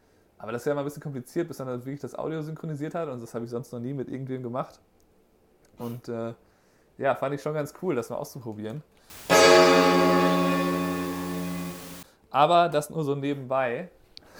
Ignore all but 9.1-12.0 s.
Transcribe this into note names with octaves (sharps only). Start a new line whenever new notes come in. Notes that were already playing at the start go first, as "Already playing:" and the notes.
F2 C#4 G#4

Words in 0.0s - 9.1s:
Aber das ist ja immer ein bisschen kompliziert, bis dann wirklich das Audio synchronisiert hat. Und das habe ich sonst noch nie mit irgendwem gemacht. Und äh, ja, fand ich schon ganz cool, das mal auszuprobieren.